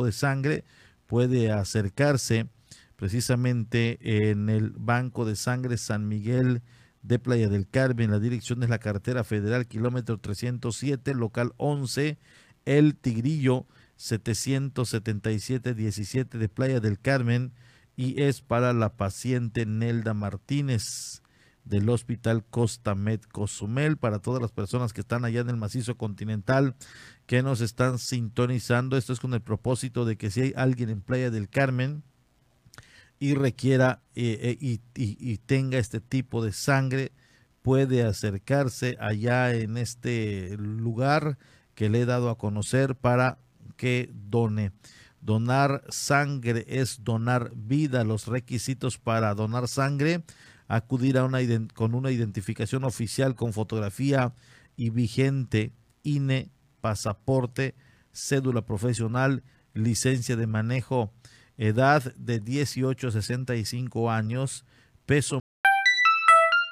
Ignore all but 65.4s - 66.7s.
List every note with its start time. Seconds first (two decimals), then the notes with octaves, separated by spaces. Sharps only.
65.65 G5
65.86 B6
66.05 E6
66.28 E5
66.52 F6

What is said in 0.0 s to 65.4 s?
de sangre, puede acercarse precisamente en el Banco de Sangre San Miguel de Playa del Carmen. La dirección es la carretera federal kilómetro 307, local 11, El Tigrillo 777-17 de Playa del Carmen y es para la paciente Nelda Martínez del Hospital Costa Med Cozumel, para todas las personas que están allá en el macizo continental que nos están sintonizando. Esto es con el propósito de que si hay alguien en Playa del Carmen y requiera eh, eh, y tenga este tipo de sangre, puede acercarse allá en este lugar que le he dado a conocer para que done. Donar sangre es donar vida. Los requisitos para donar sangre, acudir a una con una identificación oficial con fotografía y vigente, INE, pasaporte, cédula profesional, licencia de manejo, edad de 18 a 65 años, peso